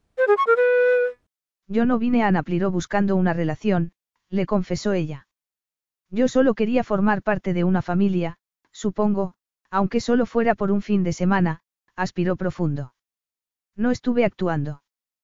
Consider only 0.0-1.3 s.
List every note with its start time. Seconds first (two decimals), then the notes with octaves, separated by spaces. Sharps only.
0.18 C5
0.28 G#4
0.37 C#6
0.47 A#4
0.56 B4